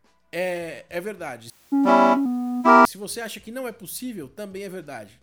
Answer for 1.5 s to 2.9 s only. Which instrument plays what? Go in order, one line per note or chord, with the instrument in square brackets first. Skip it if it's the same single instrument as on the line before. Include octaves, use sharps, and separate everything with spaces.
[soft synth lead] C#4
[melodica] G3 C#4 E4 [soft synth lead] B3
[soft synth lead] C#4
B3
[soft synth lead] B3 [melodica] E4 G4 A#4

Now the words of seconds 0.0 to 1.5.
é, é verdade.